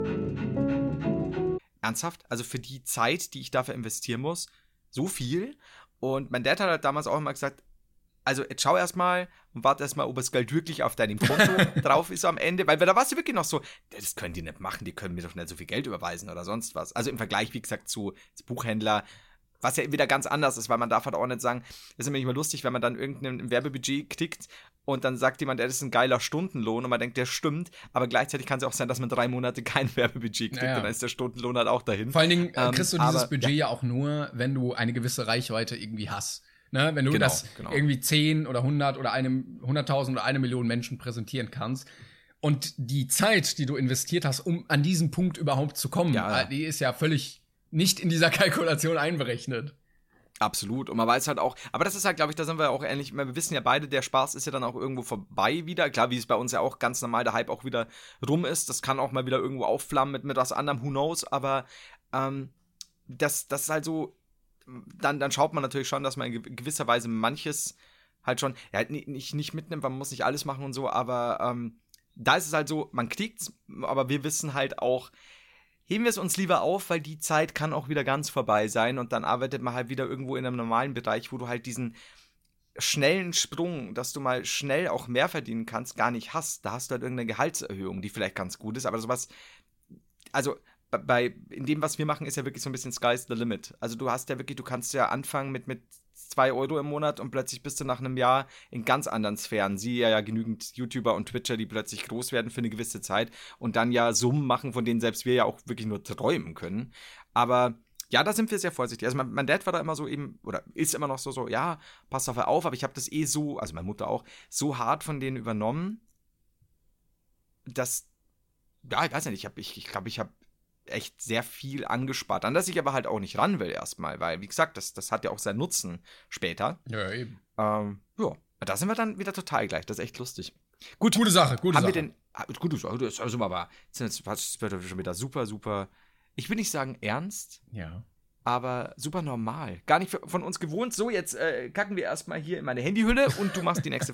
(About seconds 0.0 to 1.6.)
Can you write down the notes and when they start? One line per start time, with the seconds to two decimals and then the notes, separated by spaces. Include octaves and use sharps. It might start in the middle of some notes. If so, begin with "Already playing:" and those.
Already playing: G#1 A4
0.08 G#2 F#3
0.24 C#2
0.40 C3 F#3 A3
0.56 C#2 C#4
0.73 C3 E3
0.88 D#2 C#4
1.04 D#3 F#3 A3 E4
1.20 A1 F#4
1.36 E3 F#4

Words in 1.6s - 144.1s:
ernsthaft. Also für die Zeit, die ich dafür investieren muss, so viel. Und mein Dad hat halt damals auch immer gesagt, also jetzt schau erstmal und warte erstmal, ob das Geld wirklich auf deinem Konto drauf ist am Ende, weil da warst du wirklich noch so, das können die nicht machen, die können mir doch nicht so viel Geld überweisen oder sonst was. Also im Vergleich, wie gesagt, zu Buchhändler, was ja wieder ganz anders ist, weil man darf halt auch nicht sagen, das ist nämlich immer lustig, wenn man dann irgendein Werbebudget klickt und dann sagt jemand, das ist ein geiler Stundenlohn und man denkt, der stimmt, aber gleichzeitig kann es auch sein, dass man drei Monate kein Werbebudget kriegt Naja. und dann ist der Stundenlohn halt auch dahin. Vor allen Dingen äh, Ähm, kriegst du dieses aber- Budget ja. auch nur, wenn du eine gewisse Reichweite irgendwie hast. Ne? Wenn du Genau, das genau. irgendwie 10 oder 100 oder einem 100.000 oder eine Million Menschen präsentieren kannst. Und die Zeit, die du investiert hast, um an diesen Punkt überhaupt zu kommen, Ja. die ist ja völlig nicht in dieser Kalkulation einberechnet. Absolut. Und man weiß halt auch, aber das ist halt, glaube ich, da sind wir auch ähnlich. Wir wissen ja beide, der Spaß ist ja dann auch irgendwo vorbei wieder. Klar, wie es bei uns ja auch ganz normal der Hype auch wieder rum ist. Das kann auch mal wieder irgendwo aufflammen mit, mit was anderem, who knows. Aber ähm, das, das ist halt so, dann, dann schaut man natürlich schon, dass man in gew- gewisser Weise manches halt schon, ja, ni- nicht, nicht mitnimmt, man muss nicht alles machen und so, aber ähm, da ist es halt so, man kriegt's, aber wir wissen halt auch, heben wir es uns lieber auf, weil die Zeit kann auch wieder ganz vorbei sein und dann arbeitet man halt wieder irgendwo in einem normalen Bereich, wo du halt diesen schnellen Sprung, dass du mal schnell auch mehr verdienen kannst, gar nicht hast. Da hast du halt irgendeine Gehaltserhöhung, die vielleicht ganz gut ist, aber sowas, also bei- in dem, was wir machen, ist ja wirklich so ein bisschen Sky's the limit. Also du hast ja wirklich, du kannst ja anfangen mit, mit zwei Euro im Monat und plötzlich bist du nach einem Jahr in ganz anderen Sphären. Siehe ja, ja genügend YouTuber und Twitcher, die plötzlich groß werden für eine gewisse Zeit und dann ja Summen machen, von denen selbst wir ja auch wirklich nur träumen können. Aber ja, da sind wir sehr vorsichtig. Also mein, mein Dad war da immer so eben, oder ist immer noch so, so, ja, pass auf auf, aber ich habe das eh so, also meine Mutter auch, so hart von denen übernommen, dass, ja, ich weiß nicht, ich habe, ich, ich glaube, ich habe echt sehr viel angespart. An das ich aber halt auch nicht ran will erstmal, weil, wie gesagt, das, das hat ja auch seinen Nutzen später. Ja, eben. Ähm, ja, da sind wir dann wieder total gleich. Das ist echt lustig. Gut, Gute Sache, gute haben Sache. wir denn, gute Sache, das ist also aber, das wird schon wieder super, super, ich will nicht sagen ernst, ja. aber super normal. Gar nicht von uns gewohnt. So, jetzt äh, kacken wir erstmal hier in meine Handyhülle und du machst die nächste